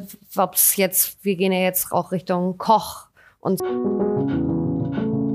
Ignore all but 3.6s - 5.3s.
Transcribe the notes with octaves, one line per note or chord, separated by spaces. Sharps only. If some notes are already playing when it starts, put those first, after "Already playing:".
Already playing: F#4
B3
G#3
G#3
C#3
E2
E2
C#3
C#3
A3
C#3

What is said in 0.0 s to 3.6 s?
ob es jetzt, wir gehen ja jetzt auch Richtung Koch und